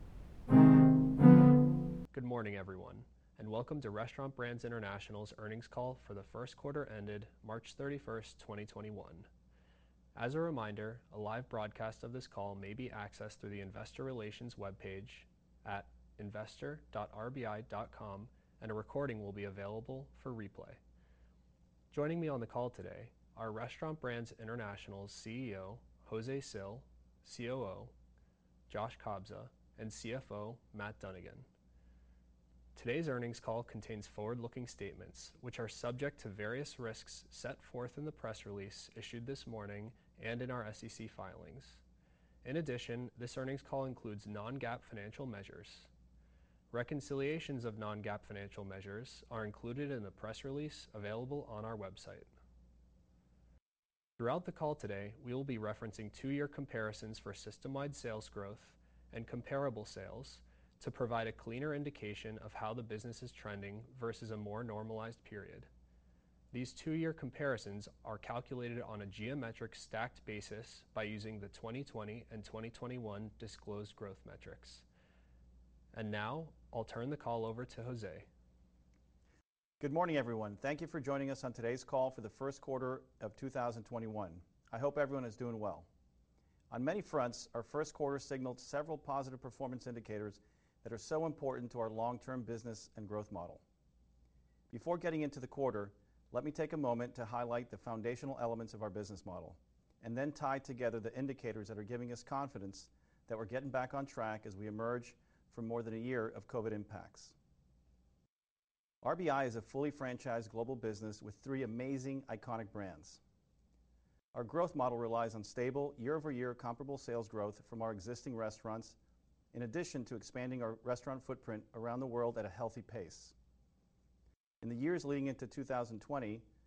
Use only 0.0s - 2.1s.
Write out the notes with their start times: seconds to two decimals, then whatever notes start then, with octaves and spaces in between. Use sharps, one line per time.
0.49 C3 D#3 G#3 C4
1.18 D3 F3 B3